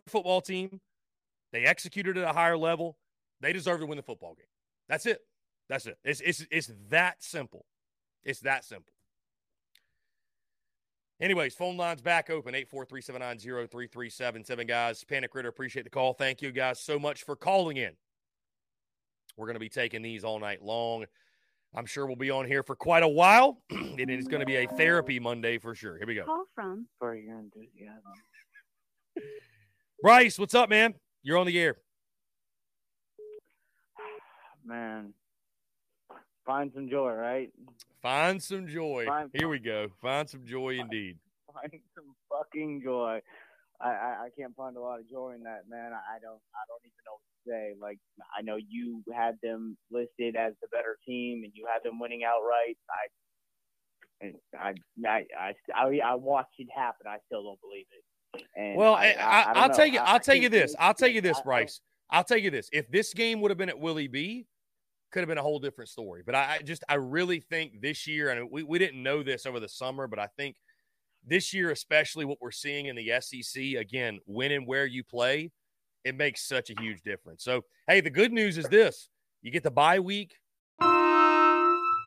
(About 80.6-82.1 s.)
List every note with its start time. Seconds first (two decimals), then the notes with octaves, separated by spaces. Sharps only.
80.81 D#4 F4 C6 E6